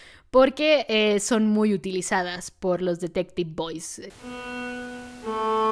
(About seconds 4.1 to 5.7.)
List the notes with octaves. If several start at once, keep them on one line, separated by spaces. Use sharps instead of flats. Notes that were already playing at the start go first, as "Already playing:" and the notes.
B3
A3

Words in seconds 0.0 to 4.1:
porque eh, son muy utilizadas por los Detective Boys.